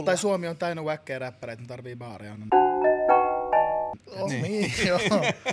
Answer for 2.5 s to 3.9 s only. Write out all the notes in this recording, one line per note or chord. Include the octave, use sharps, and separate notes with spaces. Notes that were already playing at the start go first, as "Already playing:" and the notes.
D4 F#4 C5 F#5 A5 B5
D#5 A#5
D#4 B4 F#5 G5 A#5 C#6
D5 D#5 G#5 A5 B5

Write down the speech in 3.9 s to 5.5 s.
Oh, Niin. niin. joo.